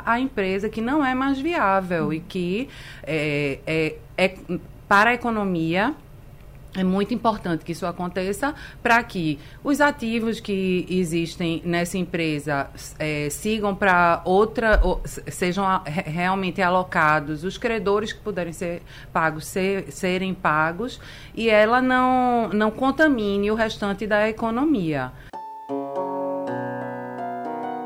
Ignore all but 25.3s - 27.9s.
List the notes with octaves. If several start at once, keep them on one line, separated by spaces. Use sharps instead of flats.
A5
C#3
F#3
B2
E5
F5
D#3
F#5